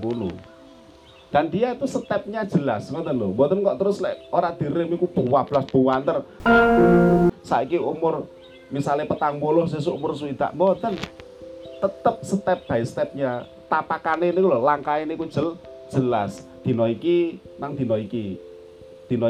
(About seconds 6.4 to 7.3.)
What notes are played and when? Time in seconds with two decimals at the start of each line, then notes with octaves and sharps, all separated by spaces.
6.46 A#3 F6
6.77 F3
7.09 F3